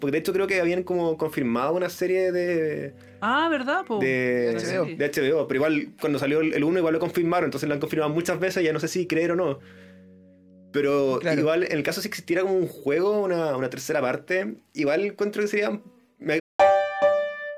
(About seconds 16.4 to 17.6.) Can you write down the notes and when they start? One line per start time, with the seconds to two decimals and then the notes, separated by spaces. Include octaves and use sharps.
16.59 D5 G5
17.02 D5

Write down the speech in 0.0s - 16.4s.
Porque de hecho creo que habían como confirmado una serie de. Ah, ¿verdad? De, HBO. de, HBO. Pero igual cuando salió el 1 igual lo confirmaron. Entonces lo han confirmado muchas veces. Ya no sé si creer o no. Pero igual, en el caso si existiera como un juego, una, tercera parte, igual encuentro que sería. Me,